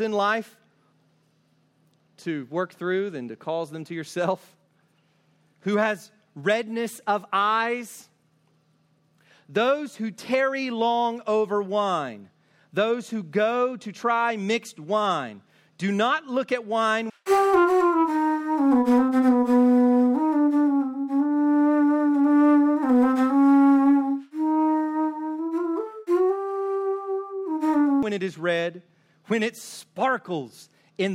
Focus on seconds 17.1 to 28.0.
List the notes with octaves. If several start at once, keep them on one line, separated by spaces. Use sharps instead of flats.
G4
F4
F#4
F4
E4
D#4
C#4
B3
B3
C4
C4
C4
B3
B3
D#4
D4
D4
C#4
C4
C#4
C#4
D4
C#4
D4
D#4
C4
B3
C4
C4
C#4
D#4
E4
E4
F4
E4
A4
F4
F#4
G4
D#4
D#4
D4
C#4